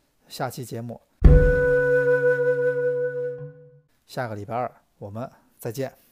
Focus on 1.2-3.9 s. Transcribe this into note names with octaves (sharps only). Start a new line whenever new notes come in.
C#3 B4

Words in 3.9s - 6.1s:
下个礼拜二我们再见。